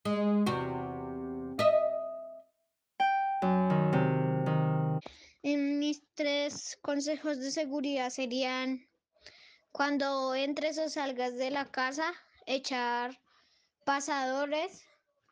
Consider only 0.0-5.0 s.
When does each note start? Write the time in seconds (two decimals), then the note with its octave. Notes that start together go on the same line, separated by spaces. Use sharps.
0.05 G#3
0.46 E2 C3 F#4
1.59 D#5 E5
3.00 G5
3.42 F#2
3.70 D#3
3.93 C3
4.46 D#3